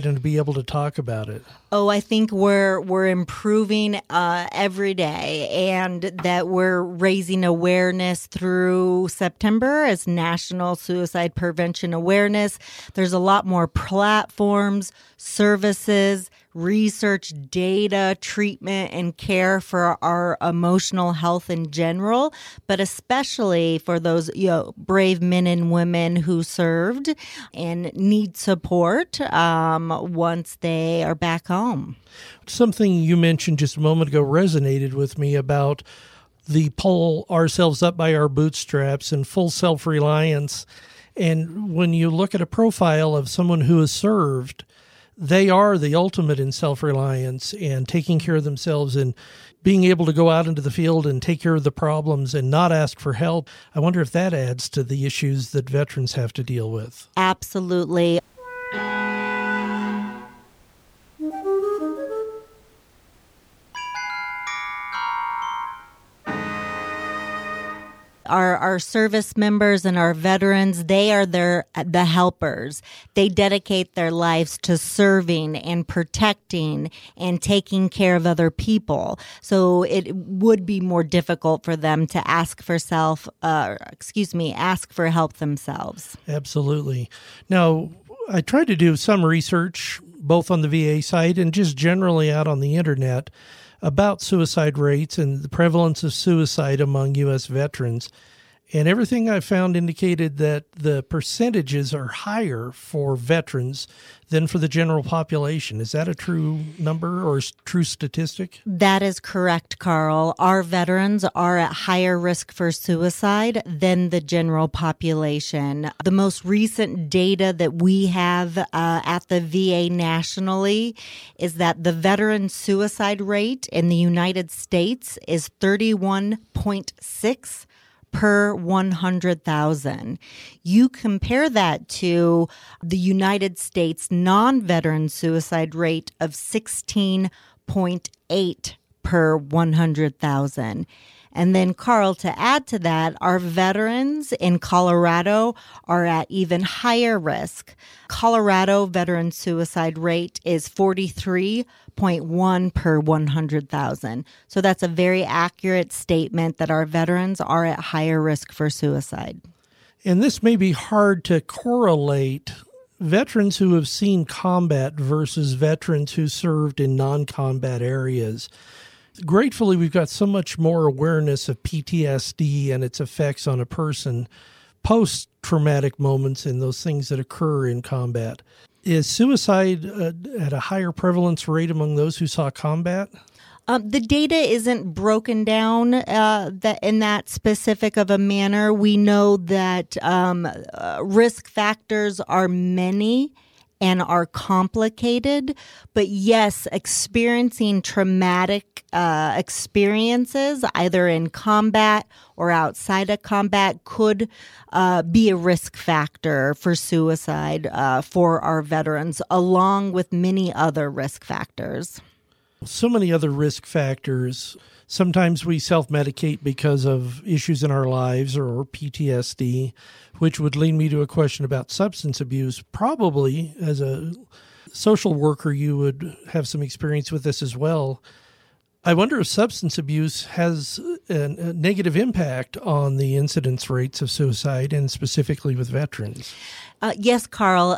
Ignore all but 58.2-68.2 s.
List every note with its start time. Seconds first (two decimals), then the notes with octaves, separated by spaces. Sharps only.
58.39 B4
58.74 B2 G#3 G#4
61.20 D#4
61.32 G5
61.44 G4
61.61 G#4
61.80 D#4
61.97 C#5
62.09 A4
63.75 B5 G#6 D7 F7
63.95 G#5 F#6 G#6 C7
64.10 F6
64.47 D6 E6 G#6 A#6 C#7 D7
64.92 A#5 B5 C#6 E6 F6 G6
65.39 C6 E6
66.26 F2 G#2 D3 D#5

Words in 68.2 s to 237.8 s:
Our our service members and our veterans, they are their the helpers. They dedicate their lives to serving and protecting and taking care of other people. So it would be more difficult for them to ask for self uh, excuse me, ask for help themselves. Absolutely. Now, I tried to do some research both on the VA site and just generally out on the internet about suicide rates and the prevalence of suicide among U.S. veterans. And everything I found indicated that the percentages are higher for veterans than for the general population. Is that a true number or true statistic? That is correct, Carl. Our veterans are at higher risk for suicide than the general population. The most recent data that we have uh, at the VA nationally is that the veteran suicide rate in the United States is 31.6 per 100,000. You compare that to the United States non veteran suicide rate of 16.8 per 100,000. And then, Carl, to add to that, our veterans in Colorado are at even higher risk. Colorado veteran suicide rate is 43.1 per 100,000. So that's a very accurate statement that our veterans are at higher risk for suicide. And this may be hard to correlate veterans who have seen combat versus veterans who served in non combat areas. Gratefully, we've got so much more awareness of PTSD and its effects on a person post traumatic moments and those things that occur in combat. Is suicide uh, at a higher prevalence rate among those who saw combat? Um, the data isn't broken down uh, that in that specific of a manner. We know that um, uh, risk factors are many and are complicated. But yes, experiencing traumatic uh, experiences, either in combat or outside of combat, could uh, be a risk factor for suicide uh, for our veterans, along with many other risk factors so many other risk factors. Sometimes we self medicate because of issues in our lives or PTSD, which would lead me to a question about substance abuse. Probably as a social worker, you would have some experience with this as well. I wonder if substance abuse has a, a, negative impact on the incidence rates of suicide and specifically with veterans. Uh, yes, Carl.